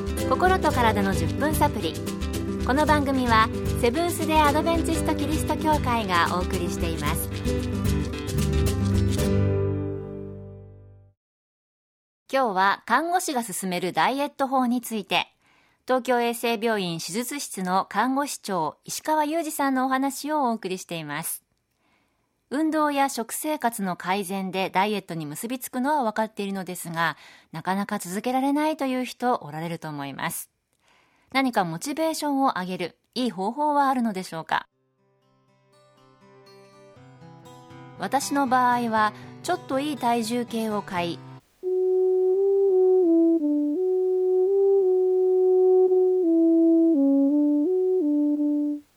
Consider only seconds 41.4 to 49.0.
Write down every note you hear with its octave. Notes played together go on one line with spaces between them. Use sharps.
F#4
G4
F#4
E4
D4
F#4
G4
F#4
F#4
E4
C#4
D4
F#4
D4
D4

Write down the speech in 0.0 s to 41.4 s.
心と体の10分サプリ この番組はセブンス・デ・アドベンチスト・キリスト教会がお送りしています今日は看護師が勧めるダイエット法について東京衛生病院手術室の看護師長石川裕二さんのお話をお送りしています運動や食生活の改善でダイエットに結びつくのは分かっているのですが、なかなか続けられないという人おられると思います。何かモチベーションを上げるいい方法はあるのでしょうか？私の場合はちょっといい体重計を買い